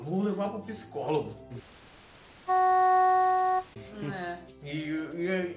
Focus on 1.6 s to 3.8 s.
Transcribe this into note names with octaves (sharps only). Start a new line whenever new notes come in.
F#4